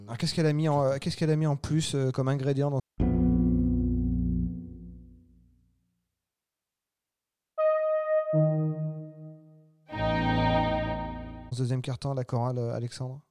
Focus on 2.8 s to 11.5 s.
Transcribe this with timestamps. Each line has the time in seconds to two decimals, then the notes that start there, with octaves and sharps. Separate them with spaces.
3.00 A#1 F2 B3
7.58 D#5
8.33 D#3
9.90 A1 E2 D#4 G5